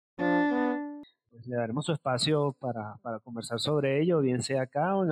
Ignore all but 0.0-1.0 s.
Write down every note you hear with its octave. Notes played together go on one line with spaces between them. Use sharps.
F3 D4
B3